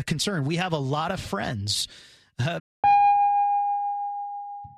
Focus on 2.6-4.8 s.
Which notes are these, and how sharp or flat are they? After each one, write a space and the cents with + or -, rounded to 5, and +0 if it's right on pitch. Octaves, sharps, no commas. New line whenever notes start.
G#5 -35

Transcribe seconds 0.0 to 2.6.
concern. We have a lot of friends uh,